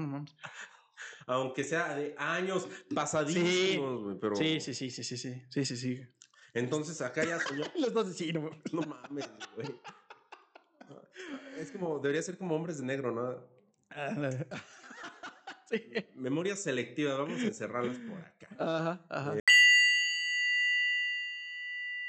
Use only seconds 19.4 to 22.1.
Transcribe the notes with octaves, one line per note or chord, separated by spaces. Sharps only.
B6 F7 F#7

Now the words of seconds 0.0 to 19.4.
no mames. Aunque sea de años pasadísimos, güey. Pero... Sí, sí, sí, sí, sí, sí, sí, sí, sí. Entonces acá ya soñó. Los dos sí, no. No mames, güey. Es como, debería ser como hombres de negro, ¿no? Sí. Memoria selectiva, vamos a encerrarlas por acá. Ajá, ajá.